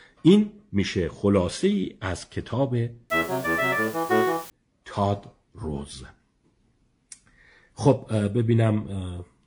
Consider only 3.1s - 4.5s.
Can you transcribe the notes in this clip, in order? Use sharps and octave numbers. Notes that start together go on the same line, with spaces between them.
E2 E5
C3 F#3
E2 D5
C3 F#3 E5
D5
A2
E3
A2 F#4
E3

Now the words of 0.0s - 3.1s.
این میشه خلاصه ای از کتاب